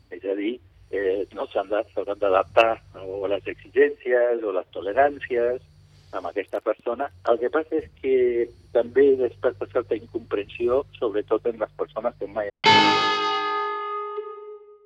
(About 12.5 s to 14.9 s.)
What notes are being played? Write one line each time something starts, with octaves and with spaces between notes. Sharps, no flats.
G#4 A5